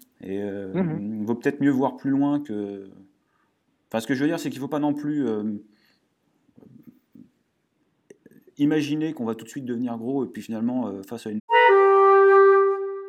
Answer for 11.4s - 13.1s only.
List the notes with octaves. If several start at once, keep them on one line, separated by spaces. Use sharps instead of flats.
A4 B4 A#5
G4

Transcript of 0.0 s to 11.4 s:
Et mmh il vaut peut-être mieux voir plus loin que. Enfin, ce que je veux dire, c'est qu'il ne faut pas non plus imaginer qu'on va tout de suite devenir gros et puis finalement, euh, face à une